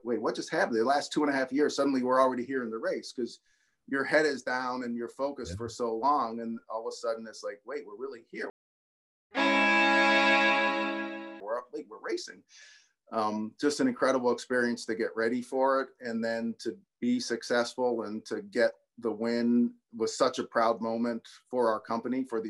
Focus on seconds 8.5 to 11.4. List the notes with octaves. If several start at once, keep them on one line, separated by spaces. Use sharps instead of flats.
G#3 C#4 E4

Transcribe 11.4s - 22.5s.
We're up late we're racing. Um, just an incredible experience to get ready for it and then to be successful and to get the win was such a proud moment for our company for the